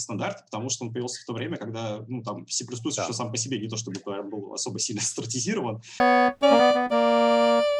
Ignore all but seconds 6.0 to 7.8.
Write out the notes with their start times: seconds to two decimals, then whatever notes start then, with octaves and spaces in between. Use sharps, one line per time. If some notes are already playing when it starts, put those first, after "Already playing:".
Already playing: B3 C#5
6.42 C#4 D5
6.51 A#3
6.59 B3
6.75 B3
6.91 A#3 D5